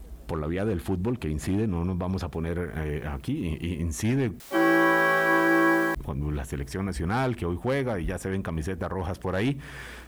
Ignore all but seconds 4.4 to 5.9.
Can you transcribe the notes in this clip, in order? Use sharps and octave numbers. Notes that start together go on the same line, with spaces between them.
E3 A3 C#4 E4 G4